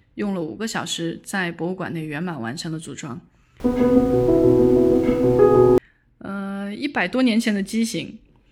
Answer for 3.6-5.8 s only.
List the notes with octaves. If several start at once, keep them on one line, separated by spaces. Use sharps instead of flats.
B3
B3
B3
B2
E4
B2
B3
E4
B3
B3
B2
G#4
B2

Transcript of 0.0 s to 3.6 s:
用了五个小时，在博物馆内圆满完成了组装。